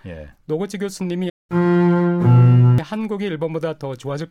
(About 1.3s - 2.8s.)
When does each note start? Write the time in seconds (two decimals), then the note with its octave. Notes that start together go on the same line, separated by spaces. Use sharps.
1.52 F3
2.21 B2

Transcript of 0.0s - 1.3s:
예. 노고지 교수님이